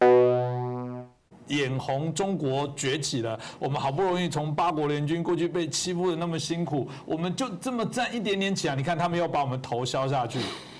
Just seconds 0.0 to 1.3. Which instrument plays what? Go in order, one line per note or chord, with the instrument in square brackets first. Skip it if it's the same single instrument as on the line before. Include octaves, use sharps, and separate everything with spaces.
[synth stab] B2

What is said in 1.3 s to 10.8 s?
眼红中国崛起了。我们好不容易从八国联军过去被欺负的那么辛苦，我们就这么站一点点起来，你看他们又把我们头削下去。